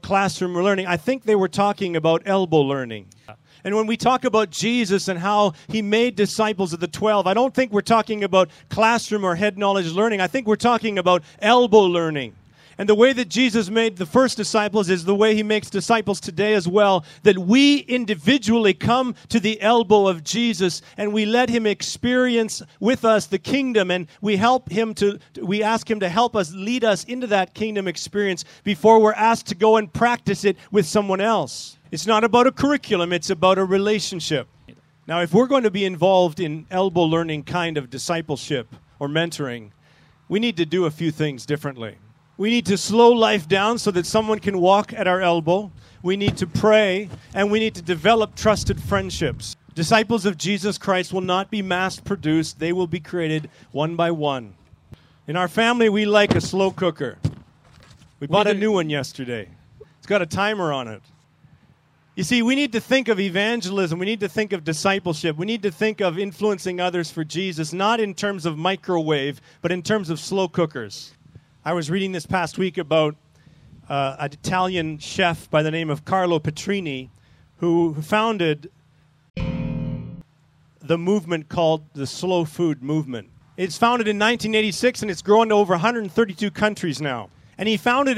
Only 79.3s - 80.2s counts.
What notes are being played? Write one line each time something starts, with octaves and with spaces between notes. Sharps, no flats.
D#1 F3